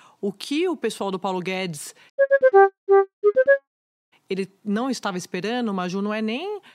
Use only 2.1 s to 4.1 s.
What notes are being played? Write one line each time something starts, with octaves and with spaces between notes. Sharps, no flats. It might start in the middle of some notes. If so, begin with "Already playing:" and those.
C#5
C#5
C5
G4
G4
G#4
C5
C#5